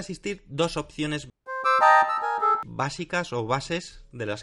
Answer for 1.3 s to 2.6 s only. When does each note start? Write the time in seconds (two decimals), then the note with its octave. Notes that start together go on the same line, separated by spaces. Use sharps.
1.47 C5
1.64 C5 D6 E6
1.81 D#5 G5 A5 A#5
2.09 E6
2.22 A#4 G#5
2.41 G#4 A4